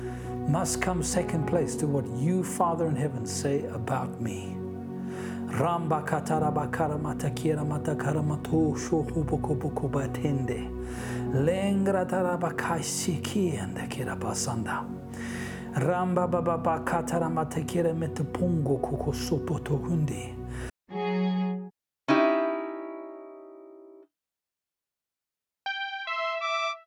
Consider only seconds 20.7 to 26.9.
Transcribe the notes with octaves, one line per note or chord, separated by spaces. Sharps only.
F#3 G#4
C#4 D#4 E4 G4
G5
E5 C6
D6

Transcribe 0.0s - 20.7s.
must come second place to what you, Father in heaven, say about me. Ramba katara bakara matakira matakara mato shohubokoboku batende. Lengra tarabakashi kiende kira pasanda. Ramba baba bakatara matakira metapungo koko sopo tohundi.